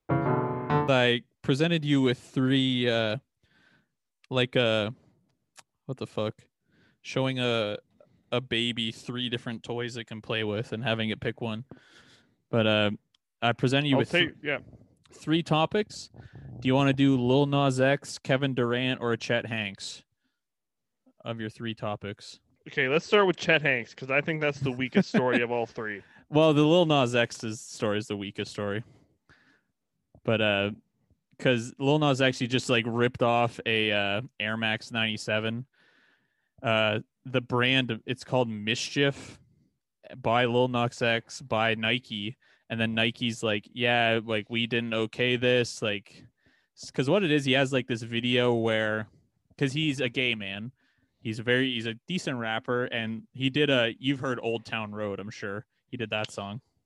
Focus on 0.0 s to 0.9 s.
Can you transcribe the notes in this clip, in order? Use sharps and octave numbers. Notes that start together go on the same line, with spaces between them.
C#3 E3
B2 D3
D3